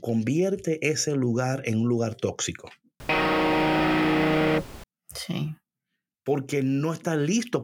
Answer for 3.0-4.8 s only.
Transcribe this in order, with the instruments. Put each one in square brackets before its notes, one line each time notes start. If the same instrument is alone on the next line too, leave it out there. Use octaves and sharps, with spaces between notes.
[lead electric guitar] D#3 F#3